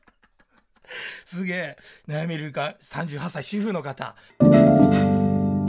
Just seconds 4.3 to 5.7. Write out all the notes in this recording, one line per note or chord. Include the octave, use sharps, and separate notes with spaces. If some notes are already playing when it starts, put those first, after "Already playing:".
E1 D2 D3 F3 D5
E5
F5
G2 D3 G3 D4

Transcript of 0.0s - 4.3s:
すげえ。悩めるイルカ、38歳主婦の方。